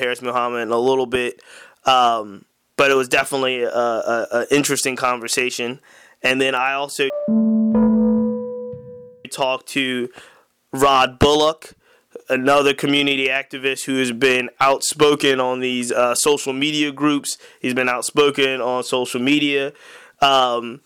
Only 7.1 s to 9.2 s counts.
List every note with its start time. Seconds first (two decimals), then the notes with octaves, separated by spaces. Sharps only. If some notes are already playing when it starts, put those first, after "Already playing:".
Already playing: D5
7.28 A3
7.74 A3 B4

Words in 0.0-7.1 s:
Harris Muhammad in a little bit, um, but it was definitely a, a, a interesting conversation. And then I also